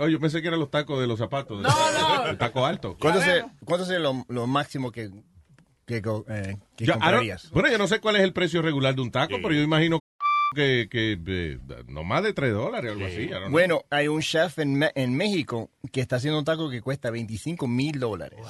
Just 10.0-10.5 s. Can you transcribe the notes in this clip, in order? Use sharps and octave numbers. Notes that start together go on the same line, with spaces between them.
D6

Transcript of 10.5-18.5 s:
que, que eh, no más de 3 dólares o algo así. Bueno, hay un chef en, México que está haciendo un taco que cuesta 25 mil dólares.